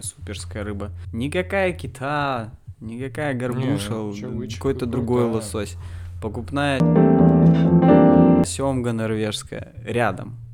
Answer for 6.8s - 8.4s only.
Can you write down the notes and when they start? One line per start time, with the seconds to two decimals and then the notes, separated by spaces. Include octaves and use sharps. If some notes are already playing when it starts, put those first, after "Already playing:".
Already playing: E2 E3 A#3 D4
6.95 G3 A3 C4
7.18 E2
7.42 E3
7.65 F2
7.82 C4
7.88 G3 A#3 D4
8.12 F2